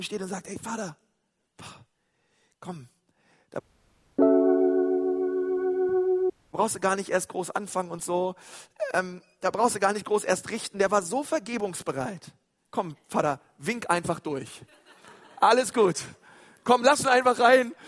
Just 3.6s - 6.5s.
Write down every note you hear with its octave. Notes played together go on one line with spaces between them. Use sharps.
C#4 F#4 A4 E5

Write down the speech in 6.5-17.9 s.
brauchst du gar nicht erst groß anfangen und so. Ähm, da brauchst du gar nicht groß erst richten. Der war so vergebungsbereit. Komm, Vater, wink einfach durch. Alles gut. Komm, lass ihn einfach rein.